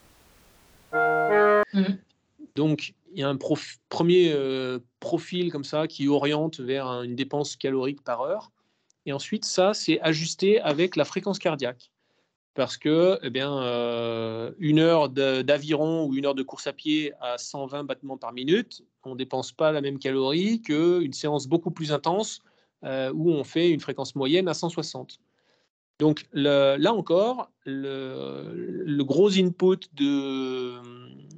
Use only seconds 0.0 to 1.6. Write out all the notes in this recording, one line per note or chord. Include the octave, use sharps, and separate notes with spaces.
D#3 F5
G#3